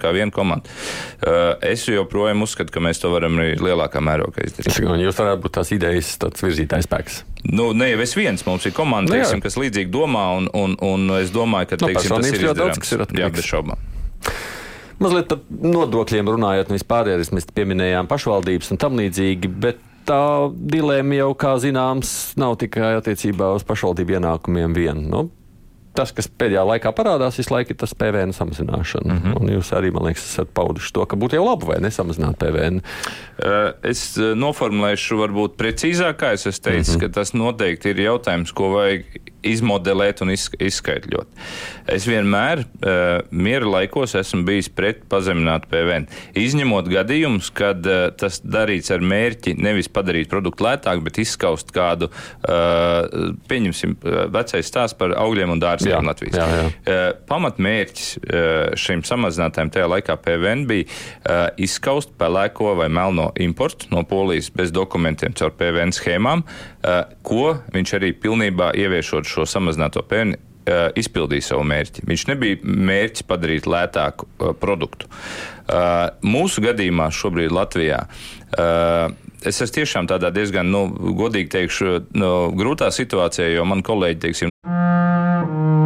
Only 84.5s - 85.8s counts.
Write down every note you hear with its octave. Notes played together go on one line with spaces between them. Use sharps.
F3
D#3